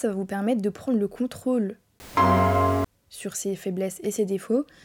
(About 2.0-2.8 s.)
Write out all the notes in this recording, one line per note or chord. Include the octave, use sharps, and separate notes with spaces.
F#2 C#3 A#3 C6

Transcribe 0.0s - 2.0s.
ça va vous permettre de prendre le contrôle